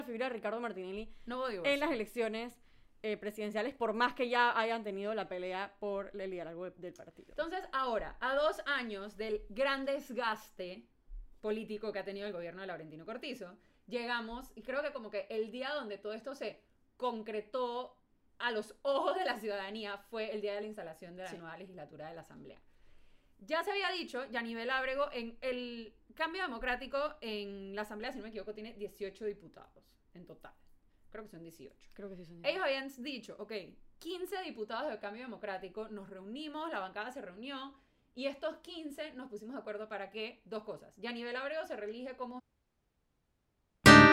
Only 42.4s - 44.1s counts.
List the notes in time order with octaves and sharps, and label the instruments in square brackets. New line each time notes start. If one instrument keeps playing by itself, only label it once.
[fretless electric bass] D2 A2 G#3 [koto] D4 D#4 G4